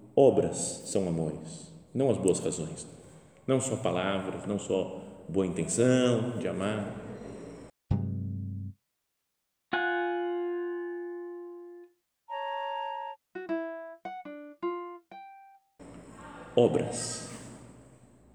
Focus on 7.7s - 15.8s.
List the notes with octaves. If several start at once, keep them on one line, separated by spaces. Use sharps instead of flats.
G2 C3 F#3 G#3
F4 F#5 G#5
C#5 A5 A#5
F#4
E4
F#5
D4
F4
G5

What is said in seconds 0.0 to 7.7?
obras são amores, não as boas razões. Não só palavras, não só boa intenção de amar.